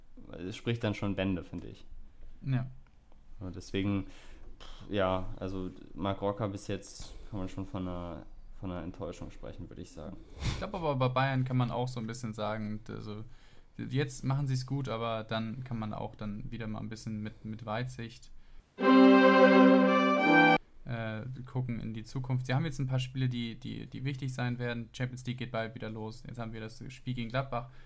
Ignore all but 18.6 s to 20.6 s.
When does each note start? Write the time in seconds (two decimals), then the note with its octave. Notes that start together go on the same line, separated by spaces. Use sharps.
18.81 G3 C4 C5
19.86 D5
20.21 E3 A#3 D4 G5